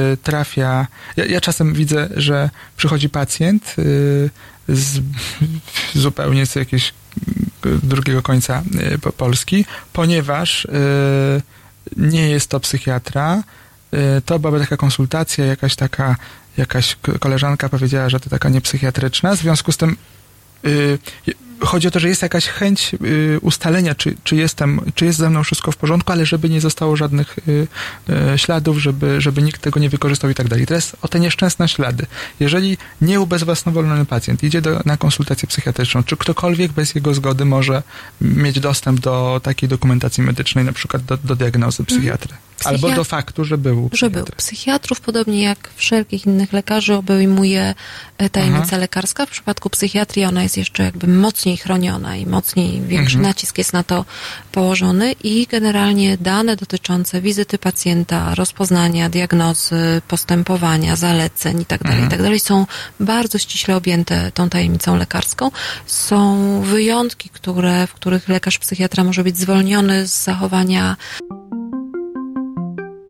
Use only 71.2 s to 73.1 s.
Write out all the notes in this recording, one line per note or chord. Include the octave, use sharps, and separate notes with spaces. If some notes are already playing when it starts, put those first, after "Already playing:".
Already playing: F4
G3
A#3
C4
F4
C4
C4
F3
G4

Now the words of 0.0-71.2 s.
trafia. Ja, ja czasem widzę, że przychodzi pacjent y, z, zupełnie z jakiegoś y, drugiego końca po- Polski, ponieważ nie jest to psychiatra. To byłaby taka konsultacja, jakaś taka, jakaś koleżanka powiedziała, że to taka niepsychiatryczna. W związku z tym y, chodzi o to, że jest jakaś chęć y, ustalenia, czy, czy, jestem, czy jest ze mną wszystko w porządku, ale żeby nie zostało żadnych y, y, śladów, żeby, żeby nikt tego nie wykorzystał i tak dalej. Teraz o te nieszczęsne ślady. Jeżeli nieubezwłasnowolniony pacjent idzie do, na konsultację psychiatryczną, czy ktokolwiek bez jego zgody może mieć dostęp do takiej dokumentacji medycznej, na przykład do, do diagnozy psychiatry? Albo Psychiat- do faktu, że był Że był. Psychiatrów, podobnie jak wszelkich innych lekarzy, obejmuje e, tajemnica lekarska. W przypadku psychiatrii ona jest jeszcze jakby mocniej mocniej chroniona i mocniej, większy Mhm. nacisk jest na to położony i generalnie dane dotyczące wizyty pacjenta, rozpoznania, diagnozy, postępowania, zaleceń itd., Mhm. itd. są bardzo ściśle objęte tą tajemnicą lekarską. Są wyjątki, które, w których lekarz psychiatra może być zwolniony z zachowania